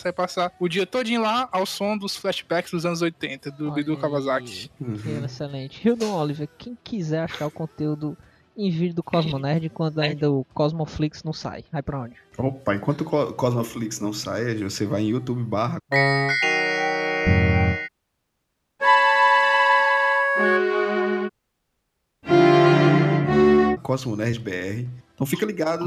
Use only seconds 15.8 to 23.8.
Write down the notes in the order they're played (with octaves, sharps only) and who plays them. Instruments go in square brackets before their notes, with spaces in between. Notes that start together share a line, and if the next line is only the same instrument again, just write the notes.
[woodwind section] C#3 [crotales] A#6 B6 C#7
[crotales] F#6 C7
[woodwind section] D#3 F#3 G5 [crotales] D#7 F7
[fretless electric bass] F2 G#2 C3
[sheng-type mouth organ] C#5 [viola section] A5 B5
[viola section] G#3 F#4
[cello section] D3 F3 G3 E4 F4 G4
D2 F#4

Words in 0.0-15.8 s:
vai passar o dia todinho lá ao som dos flashbacks dos anos 80, do Olha Bidu. Kawasaki. Que excelente. Hildon Oliver, quem quiser achar o conteúdo em vídeo do Cosmonerd quando ainda o Cosmoflix não sai, vai pra onde? Opa, enquanto o Co- Cosmoflix não sai, você vai em YouTube barra